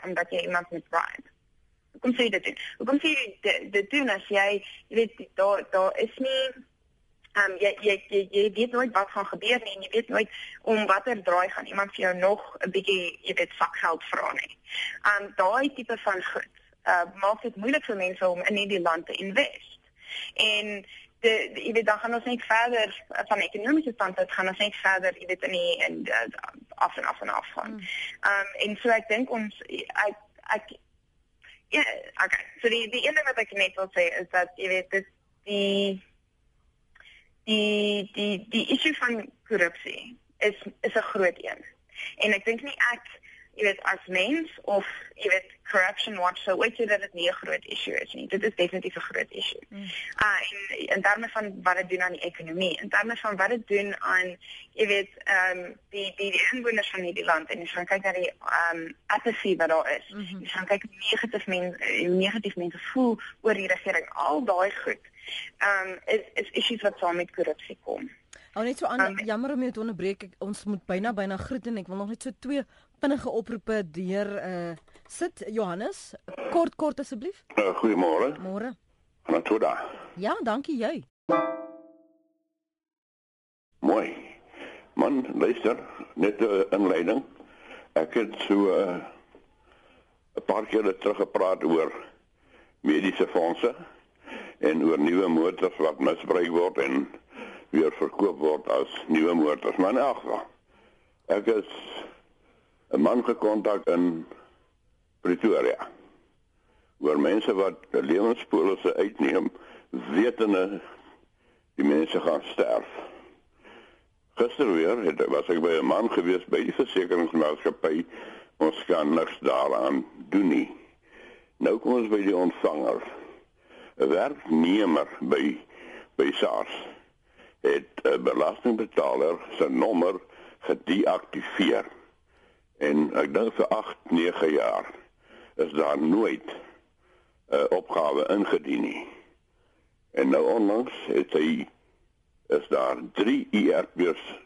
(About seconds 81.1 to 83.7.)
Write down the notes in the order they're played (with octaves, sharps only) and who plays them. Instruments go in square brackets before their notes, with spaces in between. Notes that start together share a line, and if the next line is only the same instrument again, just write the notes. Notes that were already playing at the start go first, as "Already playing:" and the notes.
[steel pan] D#4 E4 C5 E5 G#5 D6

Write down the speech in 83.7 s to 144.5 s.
Mooi. Man, luister, net 'n uh, inleiding. Ek het so 'n uh, paar keer terug gepraat oor mediese fondse en oor nuwe motors wat misbruik word en weer verkoop word as nuwe motors. Maar in elk geval, ek is 'n man gekontak in Pretoria. Waar mense wat lewenspolisse uitneem, wetende die mense gaan sterf. Gister weer het was ek by 'n man gewees by die versekeringsmaatskappy. Ons kan niks daaraan doen nie. Nou kom ons by die ontvanger. 'n Werknemer by by SARS het 'n belastingbetaler se nommer gedeaktiveer. En ek dink vir 8, 9 jaar is daar nooit 'n uh, opgawe ingedien nie. En nou onlangs het hy is daar 3 ERP's